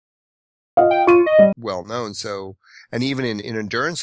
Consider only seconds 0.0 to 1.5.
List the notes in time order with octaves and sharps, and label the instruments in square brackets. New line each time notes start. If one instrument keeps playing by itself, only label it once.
[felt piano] F4 D#5 F5
[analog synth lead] G5
[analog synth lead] F4 [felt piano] C#6 D#7
[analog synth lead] D#5
[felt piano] G3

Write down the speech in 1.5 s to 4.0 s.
well known. So, and even in, in endurance